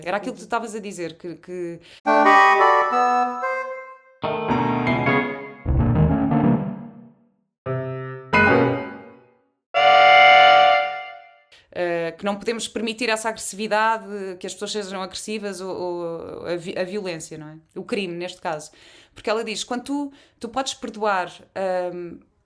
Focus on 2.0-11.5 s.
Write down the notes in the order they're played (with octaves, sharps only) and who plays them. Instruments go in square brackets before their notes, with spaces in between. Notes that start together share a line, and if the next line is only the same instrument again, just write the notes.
[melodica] A3 D4 G5
G4 D#5 B5 C#6
F#4 A4 D5 B5
B3 E6
C5
[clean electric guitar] D#3 A3
[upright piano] D2 B2 A#5
[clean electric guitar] C#2 B2 E3 [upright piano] C7
[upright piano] C#3 G#3 B3 [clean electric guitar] G#4 C#5
[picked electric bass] D#1 C2
F#1 A#2 D3
D#2 D#3 F#3 G#3
A3 C#4
D3 A#3 D4
C3 E3 G3 A#3
[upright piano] C3
F#1 G#3 B5 F#6 C7 D#7
B2 A#3 B3 C#4 G4
[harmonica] D5 F5 F#5